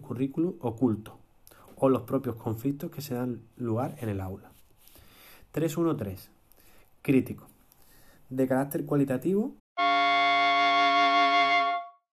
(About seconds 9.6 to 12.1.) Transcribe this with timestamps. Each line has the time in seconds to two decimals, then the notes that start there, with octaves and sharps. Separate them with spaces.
9.79 F5 C#6